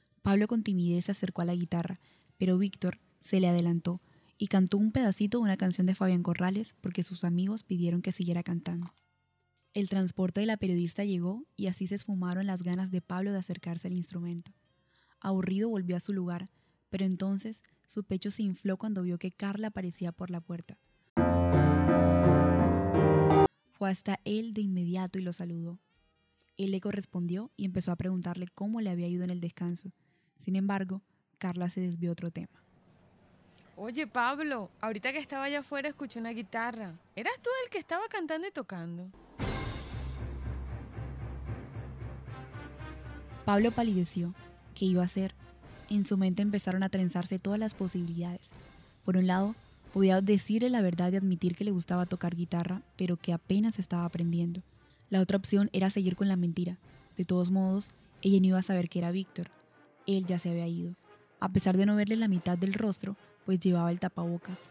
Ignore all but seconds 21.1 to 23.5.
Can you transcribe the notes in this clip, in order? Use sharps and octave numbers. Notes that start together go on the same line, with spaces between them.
F2
D3 F3
F2
D3 F3
G2
D#3 G3
D#4 G4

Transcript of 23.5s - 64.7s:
Fue hasta él de inmediato y lo saludó. Él le correspondió y empezó a preguntarle cómo le había ido en el descanso. Sin embargo, Carla se desvió a otro tema. Oye, Pablo, ahorita que estaba allá afuera escuché una guitarra. ¿Eras tú el que estaba cantando y tocando? Pablo palideció. ¿Qué iba a hacer? En su mente empezaron a trenzarse todas las posibilidades. Por un lado, podía decirle la verdad y admitir que le gustaba tocar guitarra, pero que apenas estaba aprendiendo. La otra opción era seguir con la mentira. De todos modos, ella no iba a saber que era Víctor. Él ya se había ido. A pesar de no verle la mitad del rostro, pues llevaba el tapabocas.